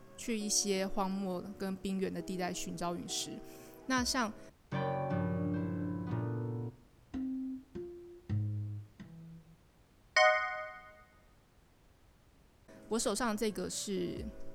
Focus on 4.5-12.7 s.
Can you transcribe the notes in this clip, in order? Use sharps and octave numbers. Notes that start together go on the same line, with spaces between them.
F#1 C#5 D5 G5 B5
A#1 G2
E4 C5
A#2 A3 B3
C4 D#4
F4
G#2
E3
D#5 F#5 C6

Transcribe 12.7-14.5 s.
我手上这个是